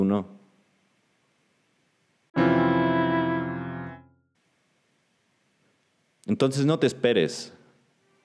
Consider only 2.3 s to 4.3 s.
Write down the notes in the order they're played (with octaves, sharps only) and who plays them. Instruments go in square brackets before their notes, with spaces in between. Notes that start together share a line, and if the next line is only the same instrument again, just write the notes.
[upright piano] F2 C3 F4 [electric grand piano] E3 C4 C#4 [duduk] E4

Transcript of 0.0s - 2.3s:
no.